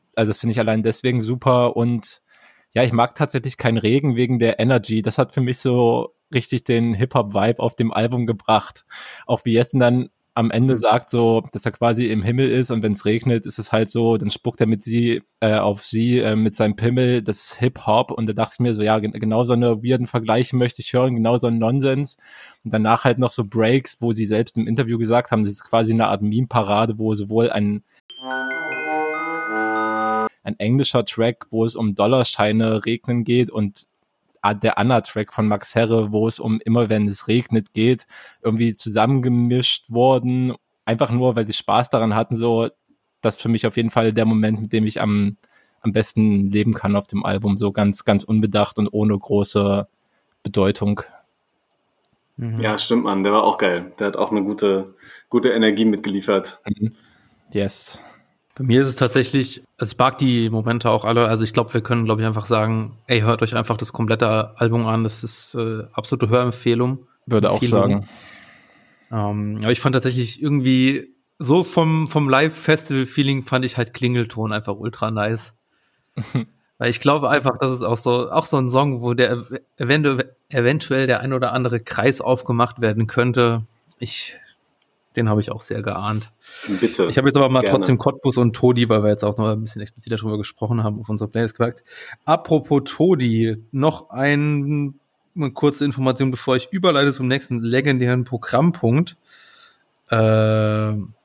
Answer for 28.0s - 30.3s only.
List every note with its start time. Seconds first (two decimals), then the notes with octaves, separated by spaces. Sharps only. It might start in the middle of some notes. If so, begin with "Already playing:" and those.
28.10 G7
28.20 C3
28.31 F#6
28.51 E3 C7
28.59 D#3
28.66 C3
28.72 D#3 D#7
28.82 D#3
28.92 C7
29.14 E3 D#6
29.35 F#6
29.45 A2
29.56 F#6
29.76 D#6
29.96 D#6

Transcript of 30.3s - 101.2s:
ein englischer Track, wo es um Dollarscheine regnen geht und der Anna-Track von Max Herre, wo es um immer wenn es regnet geht, irgendwie zusammengemischt worden, einfach nur, weil sie Spaß daran hatten, so, das für mich auf jeden Fall der Moment, mit dem ich am, am besten leben kann auf dem Album, so ganz, ganz unbedacht und ohne große Bedeutung. Mhm. Ja, stimmt, man, der war auch geil. Der hat auch eine gute, gute Energie mitgeliefert. Mhm. Yes. Bei mir ist es tatsächlich, also ich mag die Momente auch alle. Also ich glaube, wir können, glaube ich, einfach sagen, ey, hört euch einfach das komplette Album an. Das ist äh, absolute Hörempfehlung. Würde auch sagen. Ähm, aber ich fand tatsächlich irgendwie so vom, vom Live-Festival-Feeling fand ich halt Klingelton einfach ultra nice. Weil ich glaube einfach, das ist auch so, auch so ein Song, wo der eventuell, eventuell der ein oder andere Kreis aufgemacht werden könnte. Ich den habe ich auch sehr geahnt. Bitte. Ich habe jetzt aber mal gerne. trotzdem Cottbus und Todi, weil wir jetzt auch noch ein bisschen expliziter darüber gesprochen haben, auf unserer Playlist gesagt. Apropos Todi, noch ein, eine kurze Information, bevor ich überleite zum nächsten legendären Programmpunkt. Äh, nee,